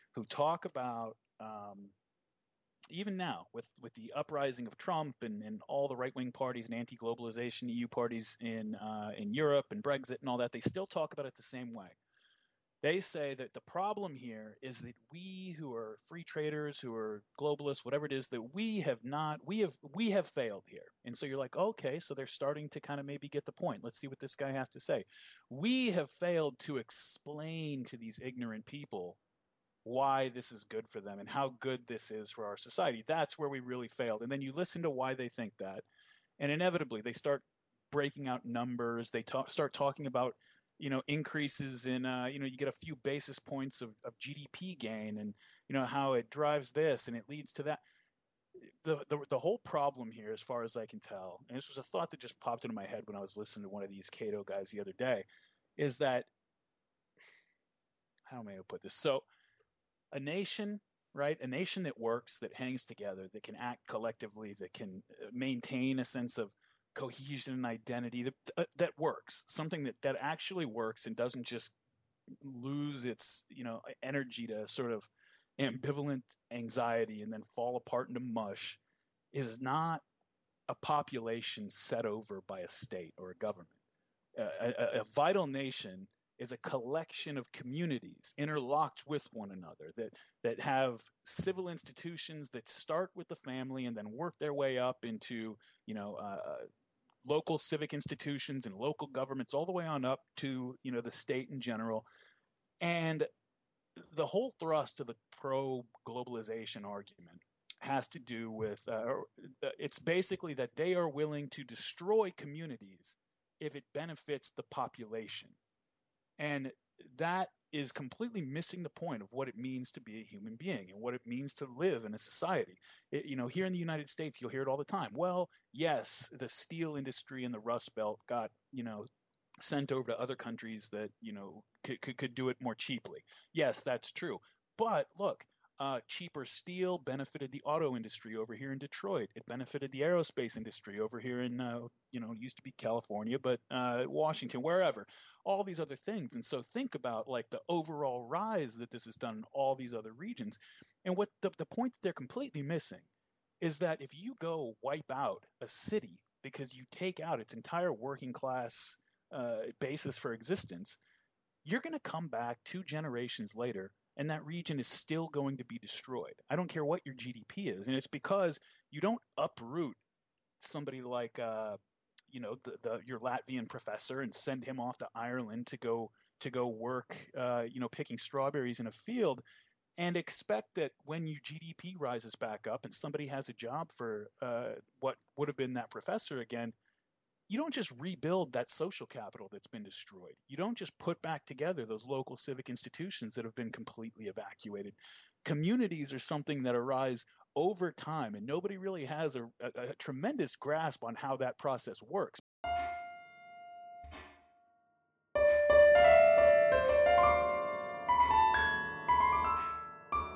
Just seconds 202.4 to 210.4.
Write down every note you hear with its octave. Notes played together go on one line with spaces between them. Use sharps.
F5
D5
D5
F5
E5
D5
C5
D5
F5
C6
D6
B5
B5
A5
G#6
B5
C6
D6
E6
D6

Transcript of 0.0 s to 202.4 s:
who talk about um, even now with with the uprising of Trump and, and all the right wing parties and anti globalization EU parties in uh, in Europe and Brexit and all that, they still talk about it the same way. They say that the problem here is that we who are free traders, who are globalists, whatever it is, that we have not, we have, we have failed here. And so you're like, okay, so they're starting to kind of maybe get the point. Let's see what this guy has to say. We have failed to explain to these ignorant people why this is good for them and how good this is for our society. That's where we really failed. And then you listen to why they think that, and inevitably they start breaking out numbers. They start talking about you know increases in uh, you know you get a few basis points of, of GDP gain and you know how it drives this and it leads to that. The, the the whole problem here, as far as I can tell, and this was a thought that just popped into my head when I was listening to one of these Cato guys the other day, is that how may I gonna put this? So, a nation, right? A nation that works, that hangs together, that can act collectively, that can uh, maintain a sense of cohesion and identity that uh, that works something that that actually works and doesn't just lose its you know energy to sort of ambivalent anxiety and then fall apart into mush is not a population set over by a state or a government. A, a, vital nation is a collection of communities interlocked with one another that that have civil institutions that start with the family and then work their way up into you know uh, local civic institutions and local governments all the way on up to you know the state in general. And the whole thrust of the pro globalization argument has to do with uh, it's basically that they are willing to destroy communities if it benefits the population. And that is completely missing the point of what it means to be a human being and what it means to live in a society. It, you know, here in the United States, you'll hear it all the time. Well, yes, the steel industry and the Rust Belt got, you know, sent over to other countries that, you know, could, could, could do it more cheaply. Yes, that's true. But look, Uh, cheaper steel benefited the auto industry over here in Detroit. It benefited the aerospace industry over here in, uh, you know, used to be California, but uh, Washington, wherever. All these other things. And so think about like the overall rise that this has done in all these other regions. And what the, the point that they're completely missing is that if you go wipe out a city because you take out its entire working class uh, basis for existence, you're going to come back two generations later and that region is still going to be destroyed. I don't care what your GDP is, and it's because you don't uproot somebody like uh, you know the, the, your Latvian professor and send him off to Ireland to go to go work uh, you know picking strawberries in a field and expect that when your GDP rises back up and somebody has a job for uh, what would have been that professor again, you don't just rebuild that social capital that's been destroyed. You don't just put back together those local civic institutions that have been completely evacuated. Communities are something that arise over time, and nobody really has a, a, a, tremendous grasp on how that process works.